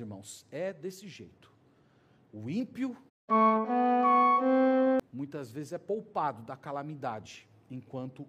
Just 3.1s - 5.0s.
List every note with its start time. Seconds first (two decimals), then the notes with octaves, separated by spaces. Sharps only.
3.30 A3 C#6
3.68 B3
4.04 C#6
4.40 C4